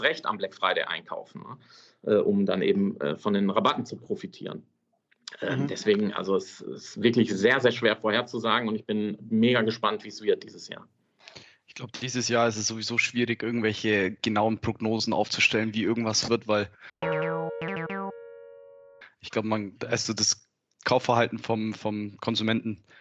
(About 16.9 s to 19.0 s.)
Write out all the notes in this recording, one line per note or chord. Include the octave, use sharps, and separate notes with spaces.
E3 A#4 C#5
D#3
E3
E3
G3
E3
G3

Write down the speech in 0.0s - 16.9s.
recht am Black Friday einkaufen, ne? äh, um dann eben äh, von den Rabatten zu profitieren. Ähm, mhm. Deswegen, also es ist wirklich sehr, sehr schwer vorherzusagen und ich bin mega gespannt, wie es wird dieses Jahr. Ich glaube, dieses Jahr ist es sowieso schwierig, irgendwelche genauen Prognosen aufzustellen, wie irgendwas wird, weil